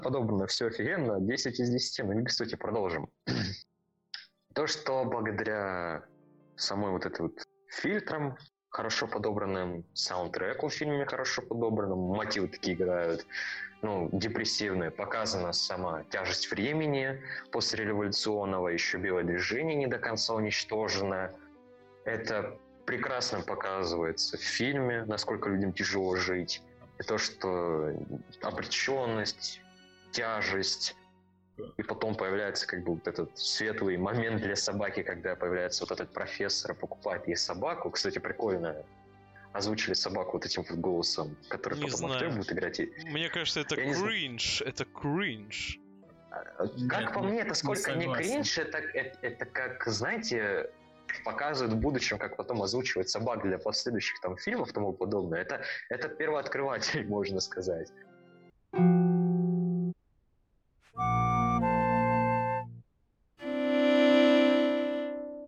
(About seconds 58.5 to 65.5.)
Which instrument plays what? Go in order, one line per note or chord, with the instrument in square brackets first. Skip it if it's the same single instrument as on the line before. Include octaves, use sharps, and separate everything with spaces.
[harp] F3 F#4 G4
[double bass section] A#1 A#3 [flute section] F#5 D6
[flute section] C5 A5
[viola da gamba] C4 D4 E4